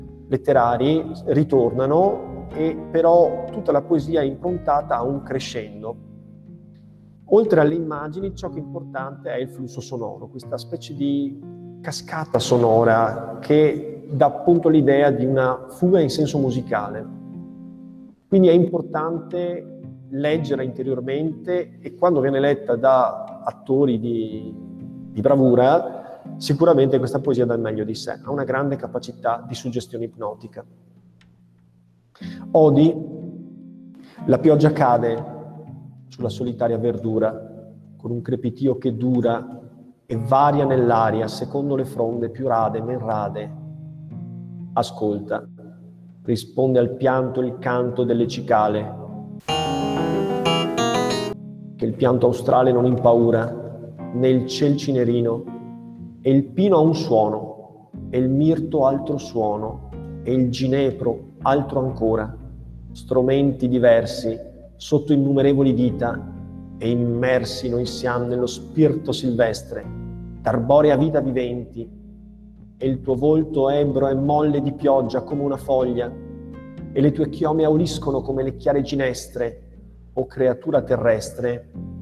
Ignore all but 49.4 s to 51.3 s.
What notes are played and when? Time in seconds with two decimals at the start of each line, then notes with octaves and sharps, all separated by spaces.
49.49 E2 D#3
49.65 C#3
49.81 G#3
49.97 E3
50.13 G3
50.29 B3
50.46 E3 G#4
50.62 E4
50.78 B2 A#3
50.94 G#3 B3
51.10 D#4 G4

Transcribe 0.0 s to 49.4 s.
letterari ritornano e però tutta la poesia è improntata a un crescendo. Oltre alle immagini, ciò che è importante è il flusso sonoro, questa specie di cascata sonora che dà appunto l'idea di una fuga in senso musicale. Quindi è importante leggere interiormente e quando viene letta da attori di, di bravura, sicuramente questa poesia dà il meglio di sé, ha una grande capacità di suggestione ipnotica. Odi, la pioggia cade sulla solitaria verdura, con un crepitio che dura e varia nell'aria secondo le fronde più rade, men rade. Ascolta, risponde al pianto il canto delle cicale,